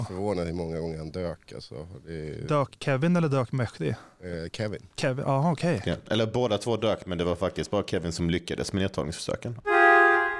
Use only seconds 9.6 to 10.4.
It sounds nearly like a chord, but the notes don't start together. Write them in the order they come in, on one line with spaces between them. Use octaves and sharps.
G#4 F4 G4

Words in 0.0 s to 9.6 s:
förvånad hur många gånger han dök. Alltså. Det, Dök Kevin eller dök Mehdi? eh, Kevin. Kevin, jaha okej. Ja. Eller båda två dök, men det var faktiskt bara Kevin som lyckades med nedtagningsförsöken.